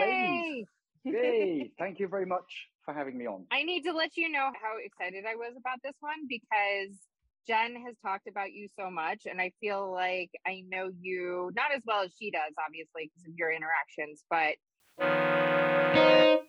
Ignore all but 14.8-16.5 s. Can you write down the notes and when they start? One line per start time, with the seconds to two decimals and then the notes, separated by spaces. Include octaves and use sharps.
14.99 D#3 F3 B3 C#5
15.95 D#4 C5